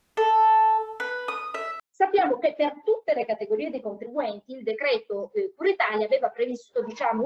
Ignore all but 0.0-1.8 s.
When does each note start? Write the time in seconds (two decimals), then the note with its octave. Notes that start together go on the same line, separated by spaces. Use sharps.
0.17 A4
1.00 B4
1.28 D#6
1.54 E5